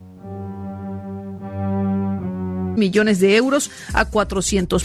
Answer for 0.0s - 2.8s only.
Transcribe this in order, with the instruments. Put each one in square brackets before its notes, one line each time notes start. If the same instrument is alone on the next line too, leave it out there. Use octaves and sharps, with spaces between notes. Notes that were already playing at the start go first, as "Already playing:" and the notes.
Already playing: [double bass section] F#2
G2 G3
G2 G3
F#2 F#3